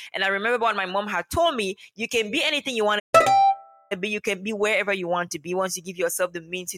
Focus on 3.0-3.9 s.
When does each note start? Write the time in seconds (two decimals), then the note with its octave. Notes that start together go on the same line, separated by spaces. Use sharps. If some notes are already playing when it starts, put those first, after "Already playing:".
3.14 E5
3.20 D#5
3.26 G5